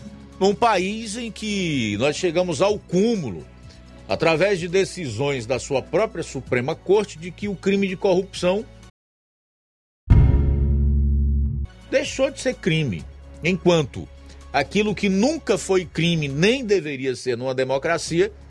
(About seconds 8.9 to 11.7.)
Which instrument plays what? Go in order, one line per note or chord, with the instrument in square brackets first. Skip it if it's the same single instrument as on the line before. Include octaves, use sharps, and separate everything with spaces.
[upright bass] C#2 A2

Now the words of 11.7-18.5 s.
deixou de ser crime, enquanto aquilo que nunca foi crime nem deveria ser numa democracia,